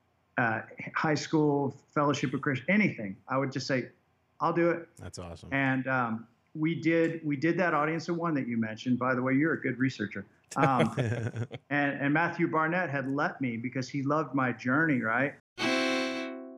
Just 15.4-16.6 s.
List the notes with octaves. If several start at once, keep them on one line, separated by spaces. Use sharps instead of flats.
C4 E4 F#4